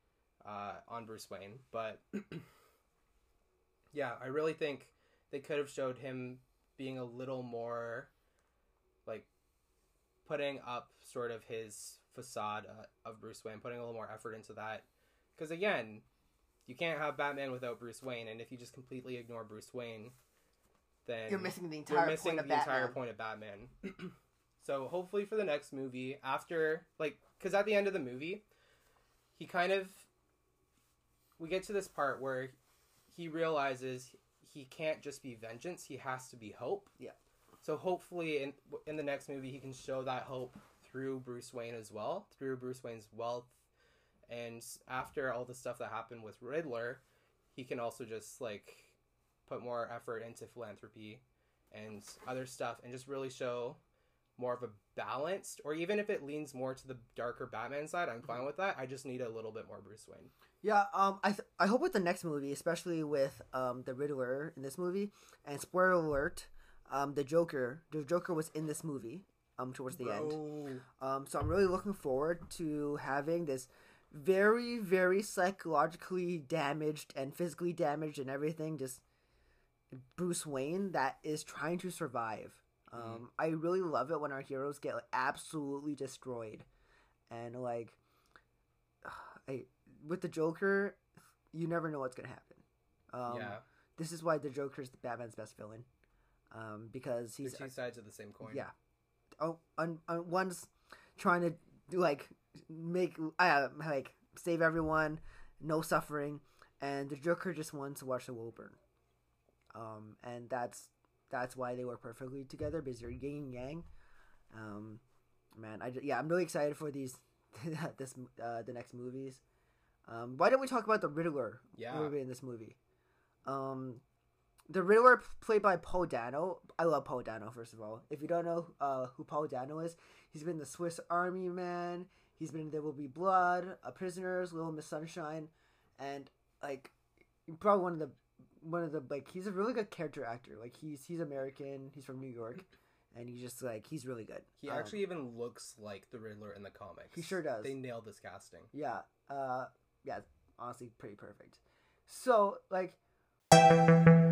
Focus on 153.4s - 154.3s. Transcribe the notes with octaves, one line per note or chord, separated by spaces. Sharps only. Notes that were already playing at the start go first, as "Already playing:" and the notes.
E3 E5 G5
E3
E3
E3